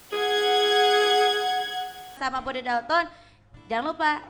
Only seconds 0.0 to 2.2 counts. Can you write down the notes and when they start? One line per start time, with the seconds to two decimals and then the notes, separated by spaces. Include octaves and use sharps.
0.12 G#4 F#5 G#6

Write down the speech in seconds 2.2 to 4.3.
sama Bude Dalton. Jangan lupa